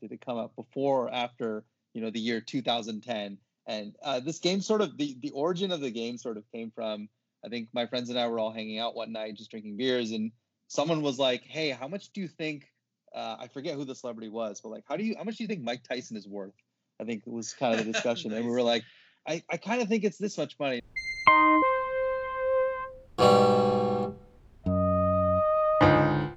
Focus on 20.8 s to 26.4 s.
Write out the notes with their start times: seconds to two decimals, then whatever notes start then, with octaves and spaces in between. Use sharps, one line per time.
20.96 C7
21.27 D#4 C6
21.62 C5
23.19 G#2 B2 G3
24.66 F#2 D#5
25.81 C#2 G#2 D3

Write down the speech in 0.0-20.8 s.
Did it come out before or after you know the year 2010? And uh, this game sort of the the origin of the game sort of came from I think my friends and I were all hanging out one night just drinking beers, and someone was like, "Hey, how much do you think?" Uh, I forget who the celebrity was, but like, how do you how much do you think Mike Tyson is worth? I think it was kind of the discussion, and we were like, I, I kind of think it's this much money.